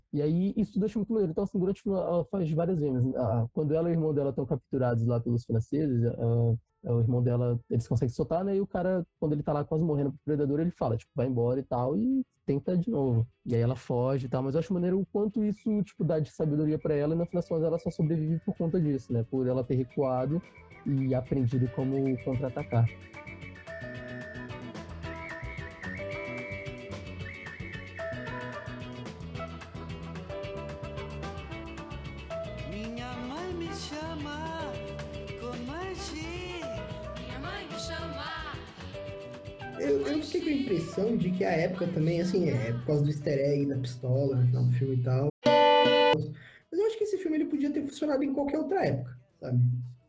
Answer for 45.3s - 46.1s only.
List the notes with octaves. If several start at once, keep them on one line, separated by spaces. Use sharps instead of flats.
D4 B4
D4